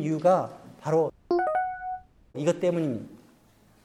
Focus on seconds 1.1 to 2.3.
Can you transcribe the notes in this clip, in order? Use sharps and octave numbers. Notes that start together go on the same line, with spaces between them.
F4
F#5
D#5
F#5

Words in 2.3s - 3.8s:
이것 때문입니다.